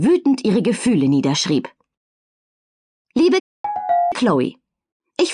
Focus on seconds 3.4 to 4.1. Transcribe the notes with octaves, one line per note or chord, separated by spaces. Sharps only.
G#5
F#5
F5